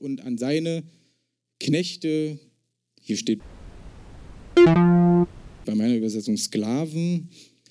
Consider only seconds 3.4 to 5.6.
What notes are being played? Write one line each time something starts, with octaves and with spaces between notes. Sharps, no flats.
F4
E3
F3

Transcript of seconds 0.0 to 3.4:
und an seine Knechte hier steht